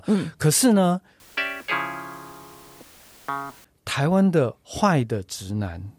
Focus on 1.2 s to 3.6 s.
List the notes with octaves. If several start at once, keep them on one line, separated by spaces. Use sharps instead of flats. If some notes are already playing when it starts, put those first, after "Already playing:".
C#4 G4 D5 E5
C#3 F3 E4 G#4 C#5
C#3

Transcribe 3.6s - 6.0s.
台湾的坏的直男。